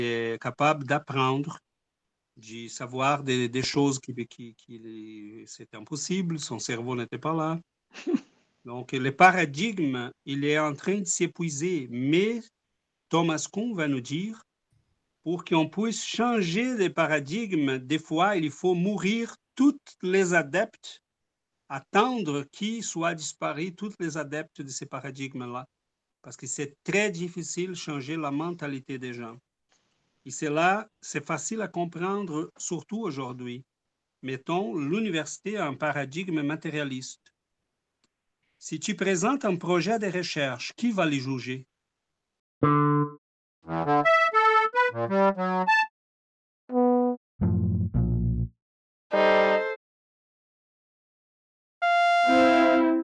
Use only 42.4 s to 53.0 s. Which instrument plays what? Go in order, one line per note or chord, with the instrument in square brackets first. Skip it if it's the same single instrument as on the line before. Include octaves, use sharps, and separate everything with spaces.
[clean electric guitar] D3
[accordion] E2
D3
E5
A4
B4
A#2
G3
F#3
A5
[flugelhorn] B3
[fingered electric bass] F#2 A2 F3
B1 A#2 F3
[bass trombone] G3 [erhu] D#4 [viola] A4 C5
[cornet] F5
[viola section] C4 E4